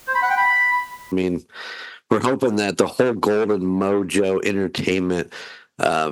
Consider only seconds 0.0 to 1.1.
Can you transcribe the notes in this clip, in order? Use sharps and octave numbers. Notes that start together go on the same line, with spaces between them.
C5
B5
F#5
G5
B5